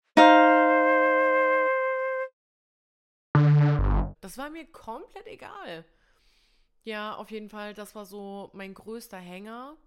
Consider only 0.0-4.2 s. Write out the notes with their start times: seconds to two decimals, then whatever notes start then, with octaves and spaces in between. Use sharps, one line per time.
0.17 D#4 C5 F5
3.35 D3
3.79 G1